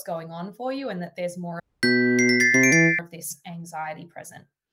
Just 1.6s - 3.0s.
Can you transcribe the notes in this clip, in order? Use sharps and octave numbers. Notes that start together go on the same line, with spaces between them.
B2 G6 B6
C7
B6
A6 C7
C3 C7
D7
E3 A6 C7